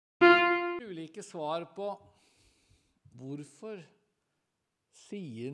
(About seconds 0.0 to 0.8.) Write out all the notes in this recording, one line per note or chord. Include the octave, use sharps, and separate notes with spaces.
F4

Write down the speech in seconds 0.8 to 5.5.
ulike svar på hvorfor sier